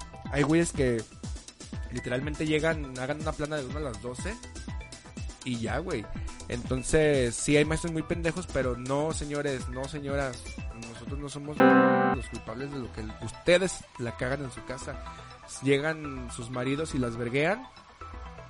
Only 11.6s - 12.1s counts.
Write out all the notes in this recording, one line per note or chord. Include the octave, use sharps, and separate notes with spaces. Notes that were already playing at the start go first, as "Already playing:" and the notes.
Already playing: C3 G3 B3 C4
C4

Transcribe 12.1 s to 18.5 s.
los culpables de lo que ustedes la cagan en su casa. Llegan sus maridos y las verguean.